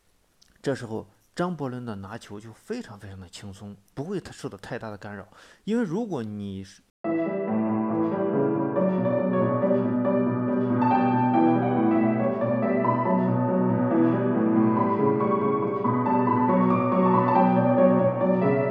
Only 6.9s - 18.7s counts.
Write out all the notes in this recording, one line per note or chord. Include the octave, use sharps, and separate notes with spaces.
E3 E5
G3
A2
A2
E3
G3
C#3
C#3
F#3 D5
B2
D5
F#3
C#5
B2
G3 D5
B2
G3 D5
B2
G3
B2
A5
G3 G5
B2
E3 G5
G3
F#5
A2
E5
A2
G3 C#5
B2 D5
G3 E5
B2 B5
F#3 A5
B2
F#3
B2
E3
G3
A2
A2
G3 B5
C#3
G3 C#6
C#3 C#6
G3 C#6
B2 B5
G3 A5
B2 B5
F#3 C#6
B2 D6
F#3 C#6
A5
B2 B5
A5
F#3 G5
B2 D5
D5
F#3 C#5
D5
B2 C#5
C#5
F#3 D5
C#3 E5